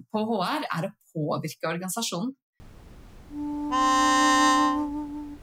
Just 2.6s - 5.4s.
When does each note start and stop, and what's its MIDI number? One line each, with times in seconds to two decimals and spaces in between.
3.30 5.33 62
3.72 4.91 60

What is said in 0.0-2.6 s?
på HR er å påvirke organisasjonen.